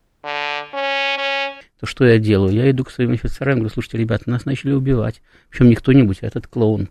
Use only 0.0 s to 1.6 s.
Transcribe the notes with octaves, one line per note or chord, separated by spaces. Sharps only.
D3
C#4
C#4